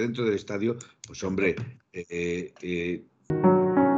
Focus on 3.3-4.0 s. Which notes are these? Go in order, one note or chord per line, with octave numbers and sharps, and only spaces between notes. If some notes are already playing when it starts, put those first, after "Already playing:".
Already playing: D#3 F#4
F#3
C#4